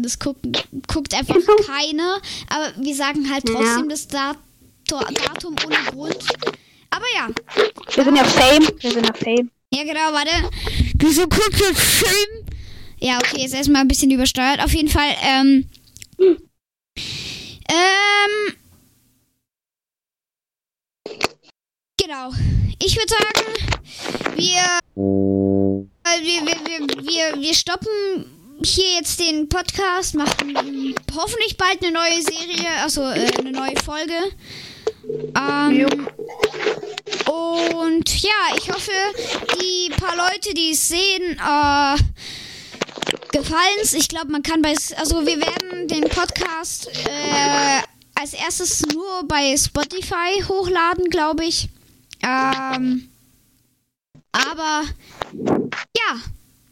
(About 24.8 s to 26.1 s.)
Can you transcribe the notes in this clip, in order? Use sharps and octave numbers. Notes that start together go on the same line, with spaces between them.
G2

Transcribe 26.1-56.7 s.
wir, wir, wir, wir, wir stoppen hier jetzt den Podcast, machen hoffentlich bald eine neue Serie, also äh, eine neue Folge. Ähm, und ja, ich hoffe, die paar Leute, die es sehen, äh, gefallen's. Ich glaube, man kann bei, also wir werden den Podcast äh, als erstes nur bei Spotify hochladen, glaube ich. Ähm, aber ja,